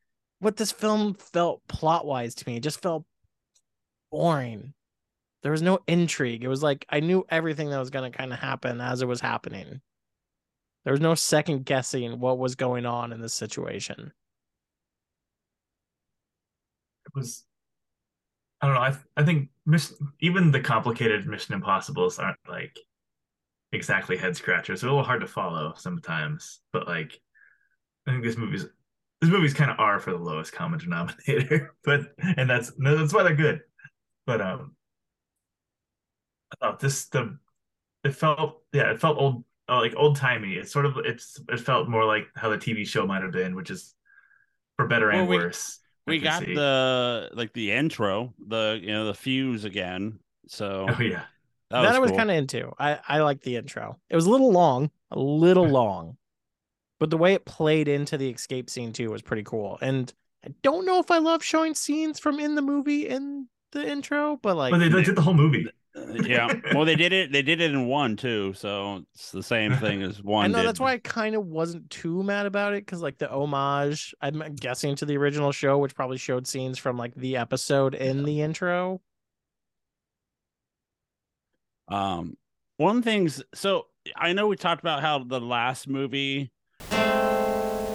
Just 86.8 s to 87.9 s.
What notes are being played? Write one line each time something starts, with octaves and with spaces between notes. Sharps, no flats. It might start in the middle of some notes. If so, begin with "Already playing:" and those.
G#3 A3 C4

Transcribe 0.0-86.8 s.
what this film felt plot wise to me. It just felt boring. There was no intrigue. It was like I knew everything that was going to kind of happen as it was happening. There was no second guessing what was going on in this situation. it was I don't know. I I think mission, even the complicated Mission Impossibles aren't like exactly head scratchers. They're a little hard to follow sometimes, but like I think this movie's this movies kind of are for the lowest common denominator. But and that's that's why they're good. But um, I thought this the it felt yeah it felt old uh, like old timey. It's sort of it's it felt more like how the TV show might have been, which is for better and we- worse. We got see. the like the intro, the you know the fuse again. So oh yeah. That, That, was I was cool. kind of into. I I liked the intro. It was a little long, a little long, but the way it played into the escape scene too was pretty cool. And I don't know if I love showing scenes from in the movie in the intro, but like But they, they did the whole movie. Uh, yeah. Well, they did it. They did it in one too, so it's the same thing as one. I know did. that's why I kind of wasn't too mad about it because like the homage, I'm guessing to the original show, which probably showed scenes from like the episode in the intro. Um, one of the things. So I know we talked about how the last movie